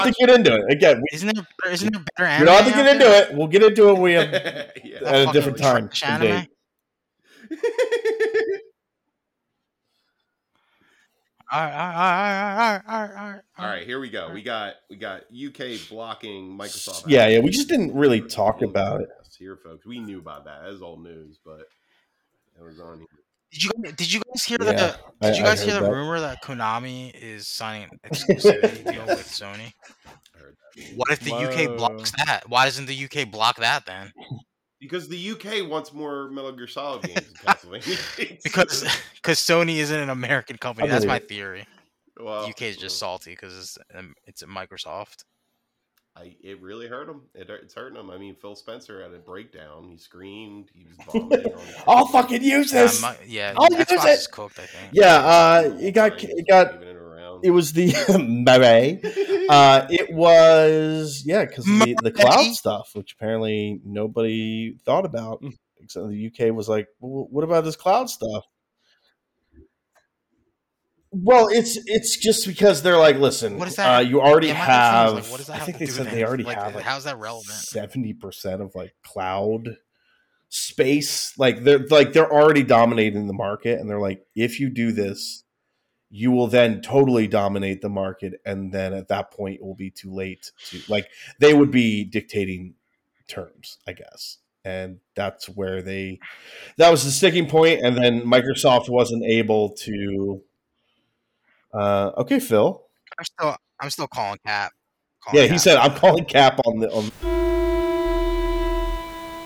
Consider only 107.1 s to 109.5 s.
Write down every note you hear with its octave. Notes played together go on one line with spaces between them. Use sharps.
G#1 E4 F4
E1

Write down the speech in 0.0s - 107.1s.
have to get into it again. We, Isn't there better, isn't there better we anime? don't have to get into there? it. We'll get into it when we have yeah. at a different time. anime? All right, all right, all right, all right, all right. All right, here we go. We got we got UK blocking Microsoft. Yeah, yeah. We just didn't really talk about it. here, folks. We knew about that. That was old news, but it was on. here. Did you did you guys hear Yeah, the I- did you guys hear the that. rumor that Konami is signing an exclusivity deal with Sony? I heard that. What if the Whoa. UK blocks that? Why doesn't the UK block that then? Because the UK wants more Metal Gear Solid games in Pennsylvania. Because because Sony isn't an American company. That's my theory. well, UK is just salty because it's um, it's a Microsoft. I, it really hurt him. It, it's hurting him. I mean, Phil Spencer had a breakdown. He screamed. He was vomiting. I'll fucking use Yeah, this. my, yeah I'll use Xbox it. is cooked. I think. Yeah, uh, it got it got it was the Mary. Uh, it was yeah, because the, the cloud stuff, which apparently nobody thought about. Mm. Except the UK was like, well, "What about this cloud stuff?" Well, it's it's just because they're like, listen, What is that? Uh, you already Yeah, my whole thing is, have. like, what does that I have think to they do said they already Like, have like how's that relevant? seventy percent of like cloud space. Like they're like they're already dominating the market, and they're like, if you do this, you will then totally dominate the market, and then at that point, it will be too late to like they would be dictating terms, I guess. And that's where they that was the sticking point, and then Microsoft wasn't able to. Uh, okay, Phil. I'm still I'm still calling Cap. Calling Yeah, he Cap. said I'm calling cap on the on